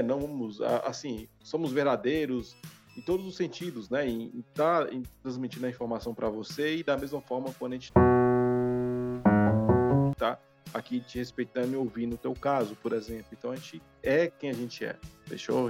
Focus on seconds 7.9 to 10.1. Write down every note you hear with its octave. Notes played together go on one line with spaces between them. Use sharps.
B2
G#2
A2
B2
C#3